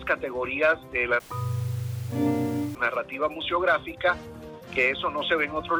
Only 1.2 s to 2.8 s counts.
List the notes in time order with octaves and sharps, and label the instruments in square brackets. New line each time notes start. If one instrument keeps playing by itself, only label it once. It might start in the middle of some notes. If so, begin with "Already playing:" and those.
[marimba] G2 B2
[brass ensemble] C3 F#3 A#3 [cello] D4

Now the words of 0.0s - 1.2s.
categorías de la